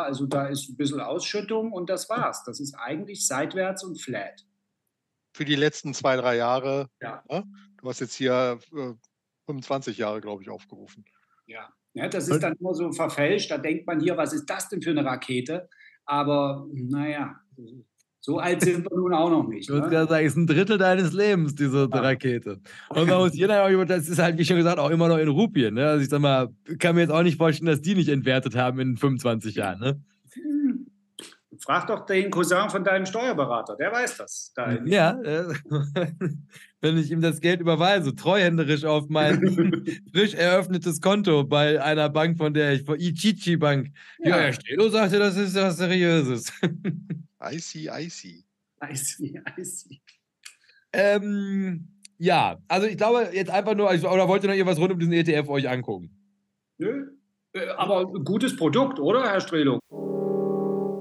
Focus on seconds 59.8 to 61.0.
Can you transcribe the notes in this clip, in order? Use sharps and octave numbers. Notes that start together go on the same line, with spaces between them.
D#3 G3 C#4 G#4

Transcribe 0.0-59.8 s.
Also da ist ein bisschen Ausschüttung und das war's. Das ist eigentlich seitwärts und flat. Für die letzten zwei, drei Jahre. Ja. Ne? Du hast jetzt hier äh, 25 Jahre, glaube ich, aufgerufen. Ja. ja, das ist dann nur so verfälscht. Da denkt man hier, was ist das denn für eine Rakete? Aber naja, so alt sind wir nun auch noch nicht. Ich würde Ne? gerade sagen, ist ein Drittel deines Lebens, diese Ja. Rakete. Und man muss hier dann auch, über- das ist halt, wie schon gesagt, auch immer noch in Rupien. Ne? Also ich sag mal, kann mir jetzt auch nicht vorstellen, dass die nicht entwertet haben in 25 Jahren. Ne? Frag doch den Cousin von deinem Steuerberater, der weiß das. Da in- Ja, äh, wenn ich ihm das Geld überweise, treuhänderisch auf mein frisch eröffnetes Konto bei einer Bank, von der ich, von Ichichi Bank. Ja, Ja. Herr Stelo sagte, das ist was Seriöses. I see, I see. I see, I see. ähm, ja, also ich glaube jetzt einfach nur, also, oder wollt ihr noch irgendwas rund um diesen ETF euch angucken? Nö. Äh, Aber gutes Produkt, oder, Herr Strelo?